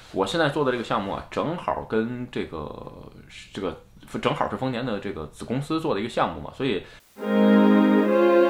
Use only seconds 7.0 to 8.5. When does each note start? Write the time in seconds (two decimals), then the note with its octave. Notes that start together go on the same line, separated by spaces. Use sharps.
7.20 G#3 C4 D#4 A#4
8.08 C#4 F4 C5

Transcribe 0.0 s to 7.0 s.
我现在做的这个项目啊，正好跟这个这个正好是丰田的这个子公司做的一个项目嘛，所以